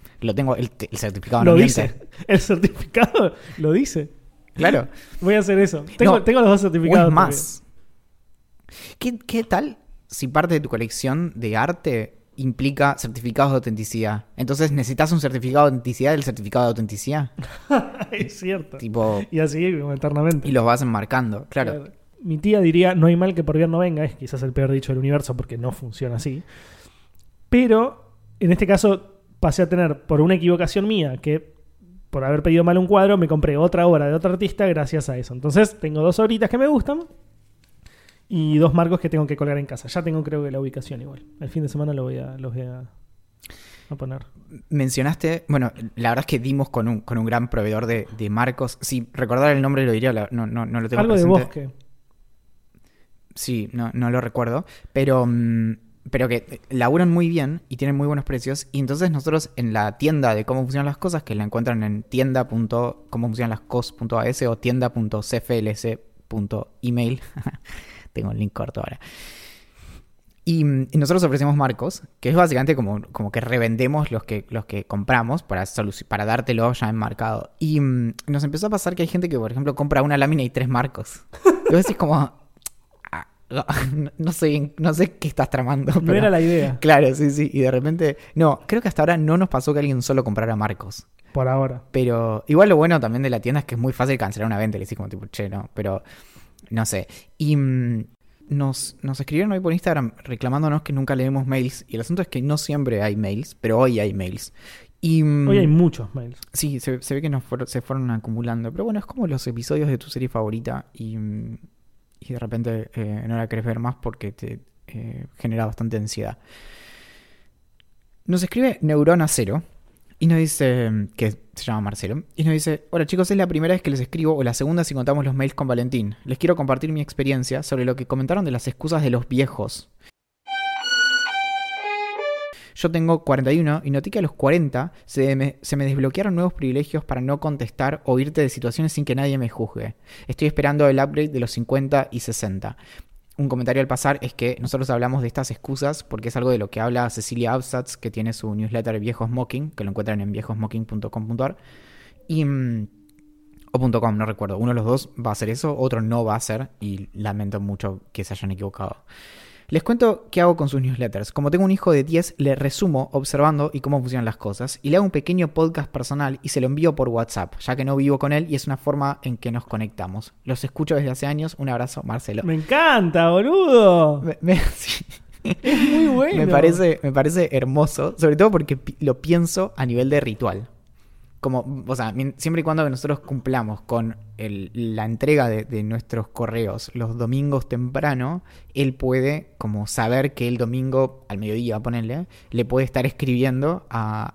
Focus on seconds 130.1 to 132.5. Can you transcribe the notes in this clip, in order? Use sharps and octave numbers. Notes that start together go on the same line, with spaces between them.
G5
F#6
G5
G#4
D5